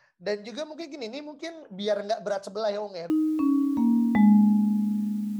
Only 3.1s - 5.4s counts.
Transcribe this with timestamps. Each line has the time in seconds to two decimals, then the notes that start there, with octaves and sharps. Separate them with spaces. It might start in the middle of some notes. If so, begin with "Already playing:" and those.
Already playing: D#4
3.39 C#4
3.77 A#3
4.15 G#3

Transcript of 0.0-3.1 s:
Dan juga mungkin gini, ini mungkin biar nggak berat sebelah ya Ung ya.